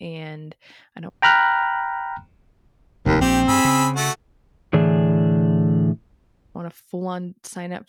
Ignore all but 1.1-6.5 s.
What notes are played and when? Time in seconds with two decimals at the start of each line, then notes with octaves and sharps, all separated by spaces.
1.22 G5 A#5 B5 F6 F#6
3.06 F1 D#2
3.21 A#1 C4 G4
3.48 G2 G#4 B5 E6
3.65 C#3
3.96 A3 F#4 F#5
4.73 A2 D3 E3 D4 G#4